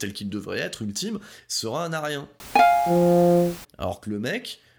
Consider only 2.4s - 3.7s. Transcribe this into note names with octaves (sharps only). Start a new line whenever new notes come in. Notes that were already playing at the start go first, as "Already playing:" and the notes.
F5 G#5
F3